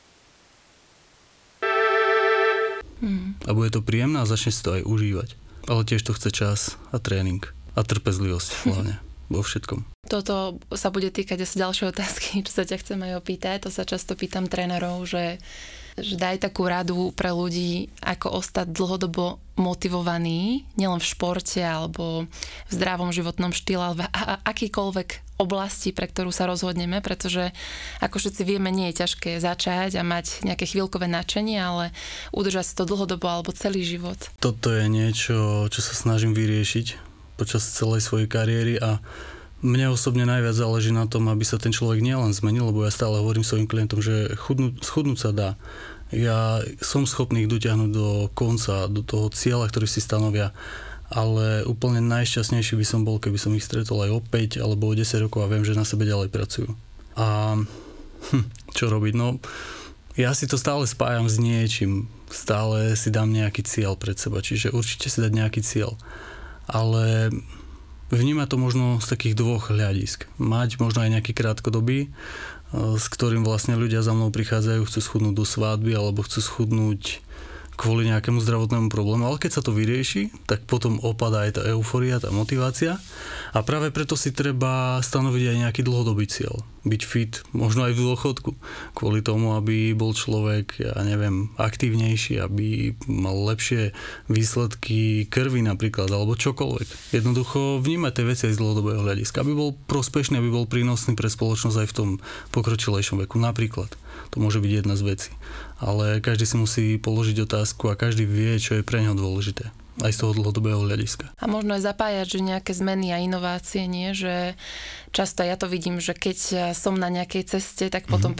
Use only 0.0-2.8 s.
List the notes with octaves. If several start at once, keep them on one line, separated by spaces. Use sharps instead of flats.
G4 A4 E5